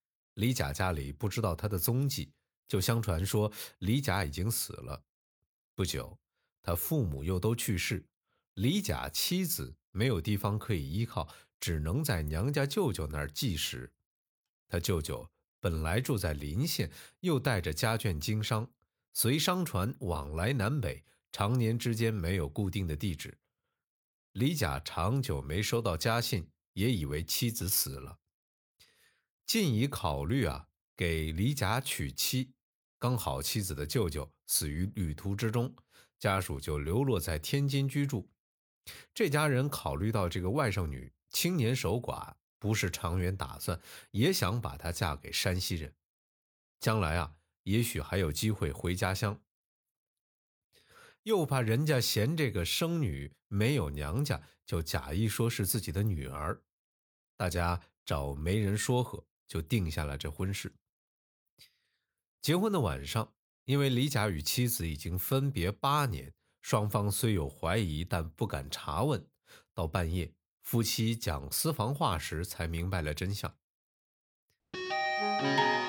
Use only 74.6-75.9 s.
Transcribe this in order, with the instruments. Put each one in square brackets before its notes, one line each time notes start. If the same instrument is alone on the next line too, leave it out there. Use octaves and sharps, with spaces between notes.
[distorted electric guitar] F#4
[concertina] D#5 [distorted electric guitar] G5
[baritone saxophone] G#3
[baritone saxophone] C#3 [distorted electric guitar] F#4 B5
[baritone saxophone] G#4 [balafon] A#5